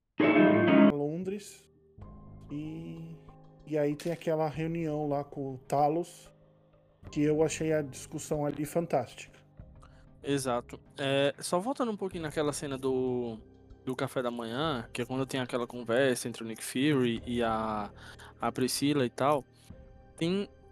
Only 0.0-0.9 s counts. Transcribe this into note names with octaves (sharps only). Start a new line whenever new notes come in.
D#4 G#4 A4 C5 C#5 E5
G3 G#3 D#4 F4
A2
G#3 C#4 D#4 E4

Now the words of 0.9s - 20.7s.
Londres e, e aí tem aquela reunião lá com o Talos, que eu achei a discussão ali fantástica. Exato. É, só voltando um pouquinho naquela cena do, do café da manhã, que é quando tem aquela conversa entre o Nick Fury e a, a Priscila e tal, tem